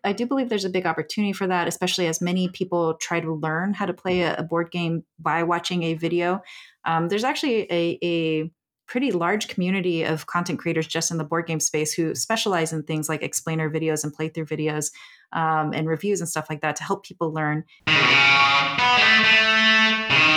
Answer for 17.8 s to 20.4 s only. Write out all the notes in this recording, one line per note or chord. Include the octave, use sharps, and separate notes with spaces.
D#3
C#3
B2
C#3
B3
G#3
A3
A3
C#3
D#3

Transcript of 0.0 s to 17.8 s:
I do believe there's a big opportunity for that, especially as many people try to learn how to play a, a board game by watching a video. Um, there's actually a, a pretty large community of content creators just in the board game space who specialize in things like explainer videos and playthrough videos um, and reviews and stuff like that to help people learn.